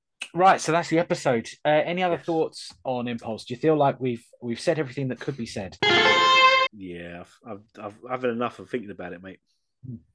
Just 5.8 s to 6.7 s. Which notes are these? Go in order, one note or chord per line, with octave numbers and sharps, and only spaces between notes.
G#4
F4
A4
C5